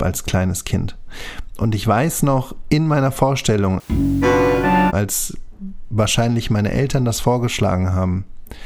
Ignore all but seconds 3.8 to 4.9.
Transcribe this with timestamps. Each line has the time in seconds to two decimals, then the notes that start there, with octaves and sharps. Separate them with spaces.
3.90 F#1
4.23 B2 D4 F4 B4
4.64 F#3 D4 F4 A5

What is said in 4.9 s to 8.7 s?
als wahrscheinlich meine Eltern das vorgeschlagen haben,